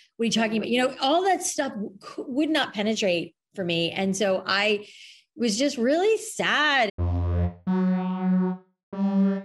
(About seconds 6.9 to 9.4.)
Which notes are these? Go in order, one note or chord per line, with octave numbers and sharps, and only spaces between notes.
F2
F#3
G3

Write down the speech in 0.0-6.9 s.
what are you talking about? You know, all that stuff would not penetrate for me. And so I was just really sad.